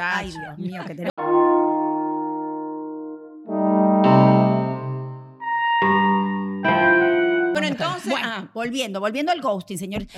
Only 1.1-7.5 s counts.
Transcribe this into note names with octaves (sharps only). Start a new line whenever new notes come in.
D#3 F4 C#6
G3 A3 D#4
C3
A#5
G2
F3 E4 G5
F#5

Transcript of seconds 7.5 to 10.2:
Bueno, entonces, Bueno, ah. volviendo, volviendo al ghosting, señores.